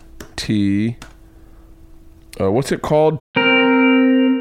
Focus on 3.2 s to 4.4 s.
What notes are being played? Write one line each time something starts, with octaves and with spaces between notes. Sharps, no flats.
C4 A#4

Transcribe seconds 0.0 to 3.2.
T. Uh, what's it called?